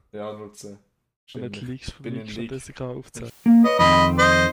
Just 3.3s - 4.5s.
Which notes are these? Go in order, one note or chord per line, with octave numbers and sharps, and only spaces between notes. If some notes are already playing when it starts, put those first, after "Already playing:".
A#3
B4 C#5 D#5
F2 D#3 C4 D#5 B5
C5 D#5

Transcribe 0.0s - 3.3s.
Ja, 0, 10. Und nicht Stimmt. Leagues bin in Leagues League. das ich kann aufzählen.